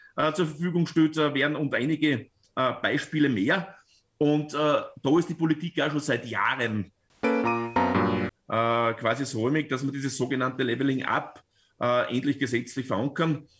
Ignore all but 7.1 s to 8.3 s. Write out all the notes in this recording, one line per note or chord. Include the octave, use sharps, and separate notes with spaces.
A#3 C#4 A4 B4 D7
A#2 F4 A#5 D6 D#7
F#2 B3 C4 F5 A5 A#5
G2 A#2 F#3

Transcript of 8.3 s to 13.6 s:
quasi säumig, dass man dieses sogenannte Leveling Up endlich gesetzlich verankern.